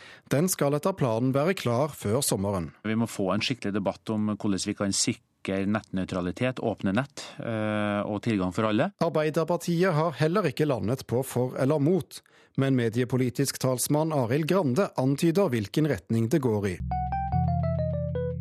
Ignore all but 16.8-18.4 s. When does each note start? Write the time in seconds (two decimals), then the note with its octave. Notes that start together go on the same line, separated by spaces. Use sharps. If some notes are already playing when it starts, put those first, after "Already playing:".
Already playing: C#2 C3 F3
16.91 F#5
17.12 G5
17.32 F2 C3 E3 F#5
17.48 F5
17.63 E5
17.79 D#5
17.93 D5
18.15 B4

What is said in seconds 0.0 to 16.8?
Den skal etter planen være klar før sommeren. Vi må få en skikkelig debatt om hvordan vi kan sikre nettnøytralitet, åpne nett eh, og tilgang for alle. Arbeiderpartiet har heller ikke landet på for eller mot men mediepolitisk talsmann Arild Grande antyder hvilken retning det går i.